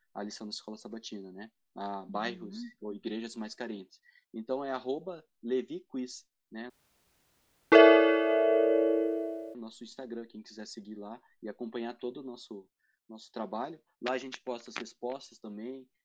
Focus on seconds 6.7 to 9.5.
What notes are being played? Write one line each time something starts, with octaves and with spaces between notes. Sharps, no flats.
E4 A4 A#4 C#5 D5 E5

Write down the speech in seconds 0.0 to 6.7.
à lição da escola sabatina, né? A bairros uhum. ou igrejas mais carentes. Então é arroba LeviQuiz, né?